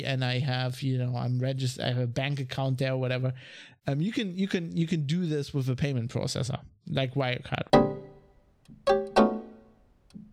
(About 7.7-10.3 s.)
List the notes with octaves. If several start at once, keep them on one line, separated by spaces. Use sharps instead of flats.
A#1 D3 G3 C4 G#4 B5
G4 C#5
A3 B3 C#4 D#4 F4 F#4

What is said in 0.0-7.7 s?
and I have, you know, I'm registered, I have a bank account there or whatever. Um, you can, you can, you can do this with a payment processor like Wirecard,